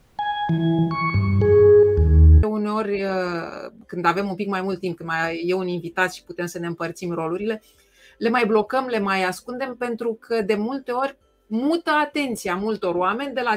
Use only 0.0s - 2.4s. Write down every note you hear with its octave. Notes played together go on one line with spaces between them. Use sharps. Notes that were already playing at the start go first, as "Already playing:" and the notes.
G#5
E3
C#6
G2
G#4
D#2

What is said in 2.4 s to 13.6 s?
uneori, uh, când avem un pic mai mult timp, când mai e un invitat și putem să ne împărțim rolurile, le mai blocăm, le mai ascundem pentru că de multe ori mută atenția multor oameni de la